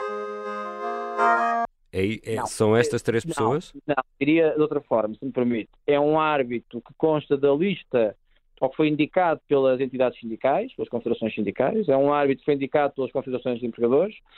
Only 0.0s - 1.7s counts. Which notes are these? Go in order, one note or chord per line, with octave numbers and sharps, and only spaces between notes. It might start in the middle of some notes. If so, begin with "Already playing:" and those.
Already playing: G#4 C5
G#3
G#3
G#3
F4
A#3
F4
A#3 A#4 D#5
A#3 D#5 G#5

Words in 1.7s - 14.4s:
É, é- são estas três pessoas? Não, não, diria de outra forma, se me permite. É um árbitro que consta da lista ou que foi indicado pelas entidades sindicais, pelas confederações sindicais, é um árbitro que foi indicado pelas confederações de empregadores